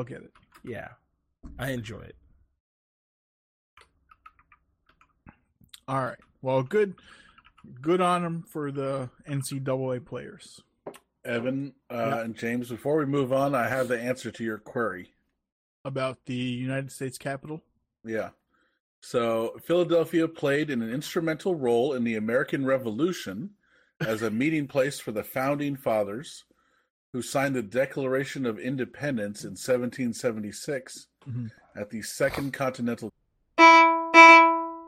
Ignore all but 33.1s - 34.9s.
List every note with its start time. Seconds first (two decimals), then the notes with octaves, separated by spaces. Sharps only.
33.59 E4
34.15 E4